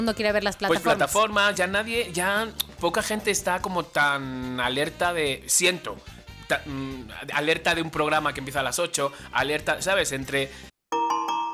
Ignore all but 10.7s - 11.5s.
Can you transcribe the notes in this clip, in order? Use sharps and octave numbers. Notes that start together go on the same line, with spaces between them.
E4 A#4 A#5 D6
A5 C6
A#5 D6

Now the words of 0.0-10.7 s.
mundo quiere ver las Pues plataformas? plataformas, ya nadie, ya poca gente está como tan alerta de. Siento. Mm, alerta de un programa que empieza a las 8, alerta, ¿sabes? Entre